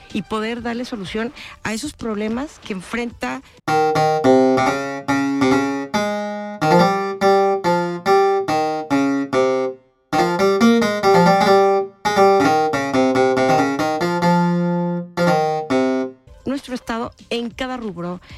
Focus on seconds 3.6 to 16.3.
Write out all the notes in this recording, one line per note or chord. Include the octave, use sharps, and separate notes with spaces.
D#3
D#3
C3
C3
C#3
C#3
C3
C#3
G#3
D#3
F3
G3
G3
F3
G3
D#3
C#3
C3
D#3
F3
G3
A#3
G#3
G3
F3
G3
G#3
G3
G#3
G3
C#3
D#3
C#3
C3
C3
C3
D#3
C#3
D#3
F3
F3
F3
D#3
C3